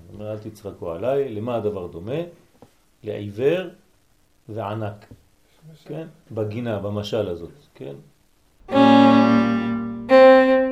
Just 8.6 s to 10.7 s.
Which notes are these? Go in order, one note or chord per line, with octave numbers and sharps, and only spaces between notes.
A#2 G3 C#4
C4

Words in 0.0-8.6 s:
אומר, אל תצחקו עליי, למה הדבר דומה? לעיוור וענק, כן? בגינה, במשל הזאת, כן?